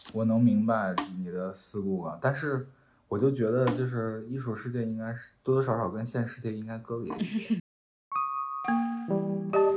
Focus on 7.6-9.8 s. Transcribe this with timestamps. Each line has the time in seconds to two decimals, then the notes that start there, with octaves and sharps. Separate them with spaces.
8.12 C#6 D#6
8.65 A#3 F#5
9.08 E3 G3
9.53 G4 D5 D#5 A5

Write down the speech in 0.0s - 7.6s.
我能明白你的思路啊，但是。我就觉得，就是艺术世界应该是多多少少跟现实世界应该割裂。